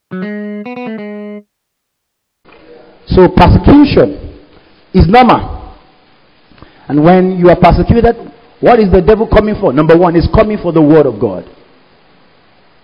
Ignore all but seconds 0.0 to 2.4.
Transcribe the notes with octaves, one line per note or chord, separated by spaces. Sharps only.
F#3
G#3
B3
B3
A3
G#3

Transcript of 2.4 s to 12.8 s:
So persecution is normal. And when you are persecuted, what is the devil coming for? Number one, he's coming for the word of God.